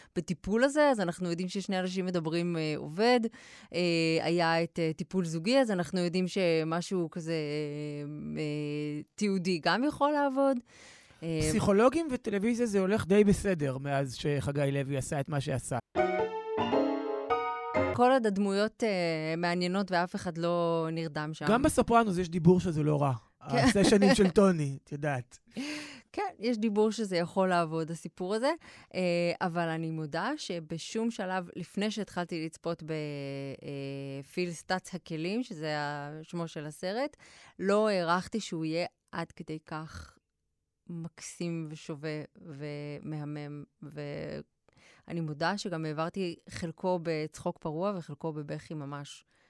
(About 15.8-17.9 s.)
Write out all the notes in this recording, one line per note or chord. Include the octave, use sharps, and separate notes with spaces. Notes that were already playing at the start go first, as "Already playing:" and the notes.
F#3 F4 D#5 F#5
A4
A#1 A5 B5 F7
C#4 D#4 G#4 A4 C5 E5
A#4 F#5 A#5 D#6
F#2 F#3 C5 D#5 C7